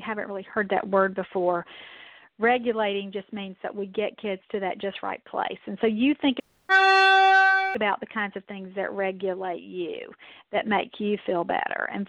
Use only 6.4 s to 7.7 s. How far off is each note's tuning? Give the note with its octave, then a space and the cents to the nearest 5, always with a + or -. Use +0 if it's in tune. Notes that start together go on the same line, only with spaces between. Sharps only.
G4 -35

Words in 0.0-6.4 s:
haven't really heard that word before. Regulating just means that we get kids to that just right place. And so you think